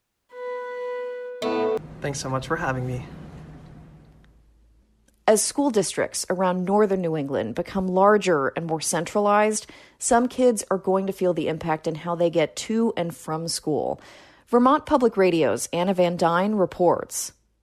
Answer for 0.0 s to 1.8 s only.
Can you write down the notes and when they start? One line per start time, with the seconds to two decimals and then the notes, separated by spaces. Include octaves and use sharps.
0.33 B4
1.42 A2 A3 B3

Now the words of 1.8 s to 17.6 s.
Thanks so much for having me. As school districts around northern New England become larger and more centralized, some kids are going to feel the impact in how they get to and from school. Vermont Public Radio's Anna Van Dine reports.